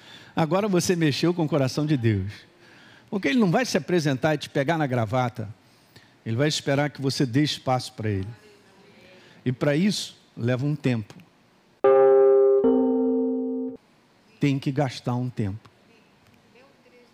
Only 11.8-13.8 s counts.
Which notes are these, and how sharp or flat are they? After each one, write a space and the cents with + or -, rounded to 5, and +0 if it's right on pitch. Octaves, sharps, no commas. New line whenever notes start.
G4 +30 C5 +40
C4 -25 A#4 -40